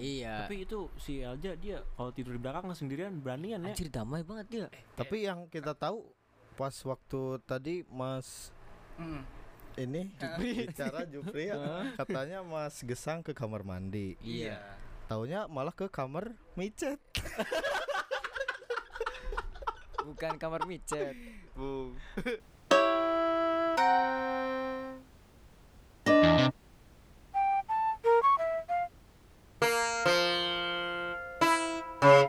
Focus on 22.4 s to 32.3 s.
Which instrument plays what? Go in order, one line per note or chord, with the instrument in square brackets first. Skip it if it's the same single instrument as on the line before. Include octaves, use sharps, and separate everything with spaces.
[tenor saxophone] E4 [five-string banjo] G4 C#5
[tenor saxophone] C4 [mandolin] F#5 G5 A#5
[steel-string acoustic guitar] D4 B4 [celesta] D#5 D6 A#6
[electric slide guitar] E2
C3
[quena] G5
A5
A#4
C#6
E5
F5
[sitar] A#3
F3
E4
C#3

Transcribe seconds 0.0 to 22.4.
Iya. Tapi itu si Elja dia kalau tidur di belakang sendirian beranian ya. Anjir damai banget dia. Tapi yang kita tahu pas waktu tadi Mas Mm. ini bicara Jupri ya, katanya Mas Gesang ke kamar mandi. Iya. Taunya malah ke kamar micet. Bukan kamar micet. Bu.